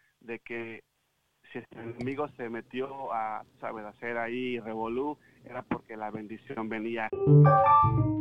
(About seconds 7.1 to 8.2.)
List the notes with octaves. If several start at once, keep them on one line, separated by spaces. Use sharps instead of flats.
G4
D3
C#5 G5 D6
A5 D6
A#1 A2 C3
D#4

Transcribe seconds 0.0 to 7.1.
de que si el enemigo se metió a, sabes, hacer ahí revolú, era porque la bendición venía